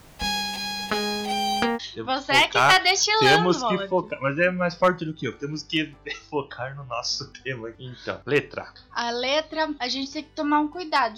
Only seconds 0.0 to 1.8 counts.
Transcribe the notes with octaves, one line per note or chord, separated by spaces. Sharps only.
G3 G#5
G#5
G#3 G#5
G5
A#3